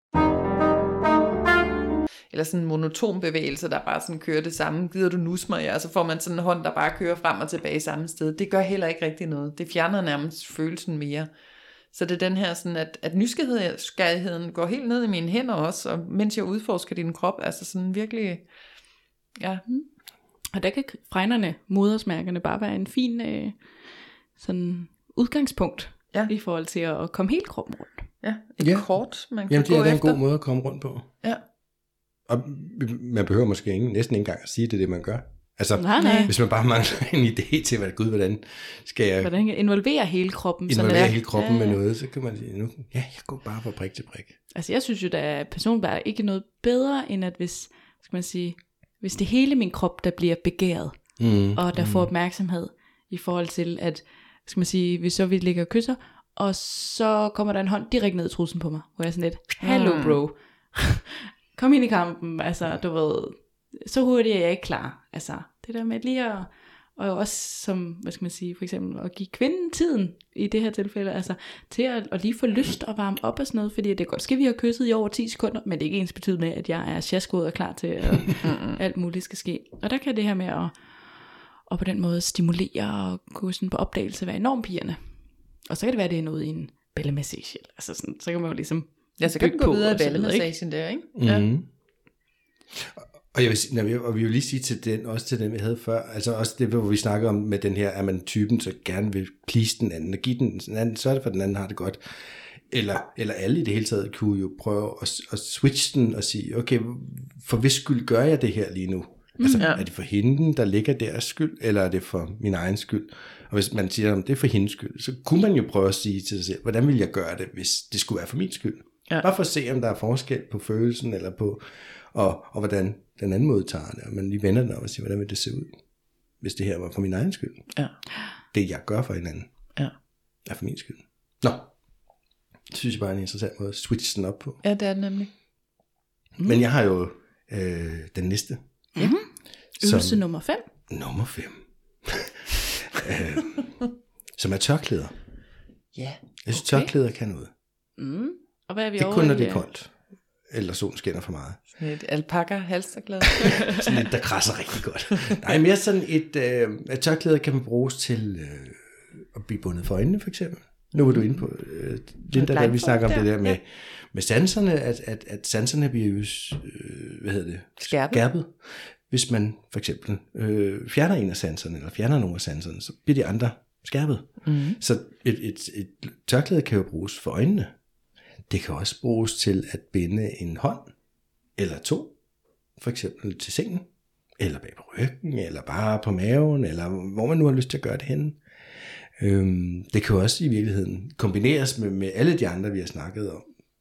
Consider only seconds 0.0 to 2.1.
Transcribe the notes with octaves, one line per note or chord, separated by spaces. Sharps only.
F1 D#4
G3
D#4
G3
A3 D#4
D2
F4
D3
D#4